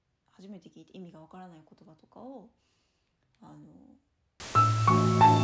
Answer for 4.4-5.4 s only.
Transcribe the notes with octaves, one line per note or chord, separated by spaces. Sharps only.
A2 E6
E3 A3 F#4 C#6
A2 A5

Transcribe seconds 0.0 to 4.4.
初めて聞いて意味がわからない言葉とかをあの